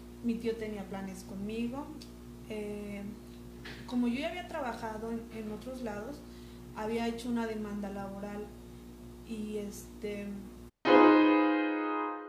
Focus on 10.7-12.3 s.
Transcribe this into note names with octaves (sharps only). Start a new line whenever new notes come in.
D#4 F4 G#4 B4 C5